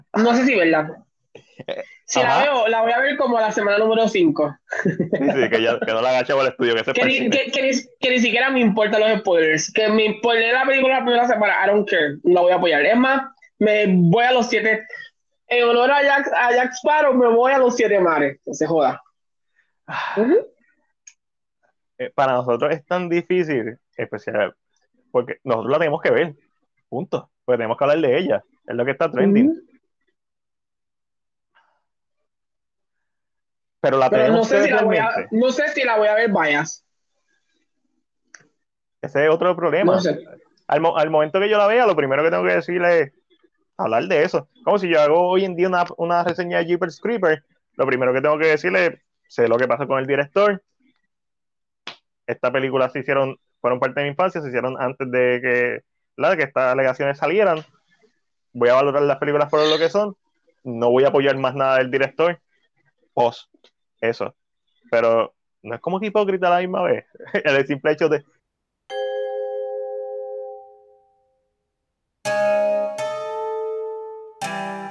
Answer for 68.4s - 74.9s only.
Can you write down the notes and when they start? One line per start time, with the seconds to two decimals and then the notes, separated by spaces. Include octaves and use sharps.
68.90 G#4 C5 G5
72.25 G#3 C#4 D#4
72.98 A4 D#5
74.42 E3 G3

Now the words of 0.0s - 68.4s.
no sé si verla. Si la Ajá. veo, la voy a ver como la semana número 5. Sí, sí, que, ya, que no la agachaba al estudio, que se Que, ni- que, que, ni, que ni siquiera me importan los spoilers. Que me spoilé la película la primera semana, I don't care. La voy a apoyar. Es más, me voy a los siete. En honor a Jack, a Jack Sparrow, me voy a los siete mares. Que se joda. Ujú. eh, para nosotros es tan difícil, especial, porque nosotros la tenemos que ver, punto. Pues tenemos que hablar de ella, es lo que está trending. Ujú. Pero la Pero no sé, si la voy a, no sé si la voy a ver bias. Ese es otro problema. No sé. Al, mo- al momento que yo la vea, lo primero que tengo que decirle es hablar de eso. Como si yo hago hoy en día una, una reseña de Jeepers Creeper, lo primero que tengo que decirle es, sé lo que pasa con el director. Esta película se hicieron, fueron parte de mi infancia, se hicieron antes de que, la, que estas alegaciones salieran. Voy a valorar las películas por lo que son. No voy a apoyar más nada del director. Post. Eso. Pero no es como que hipócrita a la misma vez. El simple hecho de,